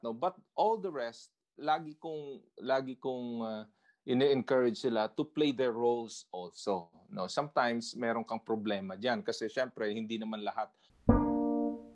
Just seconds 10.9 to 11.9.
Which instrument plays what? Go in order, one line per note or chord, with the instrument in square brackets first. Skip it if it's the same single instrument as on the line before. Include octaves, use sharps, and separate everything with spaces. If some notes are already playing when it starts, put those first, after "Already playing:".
[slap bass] A#3 D4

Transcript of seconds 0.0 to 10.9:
No, but all the rest, lagi kong lagi kong uh, ine-encourage sila to play their roles also. No, sometimes meron kang problema diyan kasi syempre hindi naman lahat